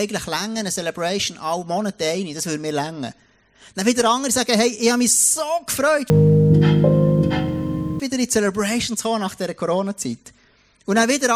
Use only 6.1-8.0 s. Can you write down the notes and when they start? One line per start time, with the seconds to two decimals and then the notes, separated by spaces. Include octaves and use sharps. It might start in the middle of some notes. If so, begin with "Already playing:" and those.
Already playing: G#1 G#2 D#3 A#4
6.49 G#1 G#2 F3
6.84 C5
7.18 F1 D#2 D#3